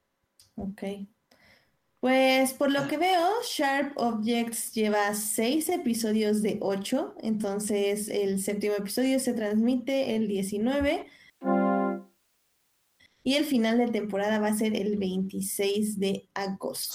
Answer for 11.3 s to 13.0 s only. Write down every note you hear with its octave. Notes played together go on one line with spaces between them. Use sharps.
G3 C4 F4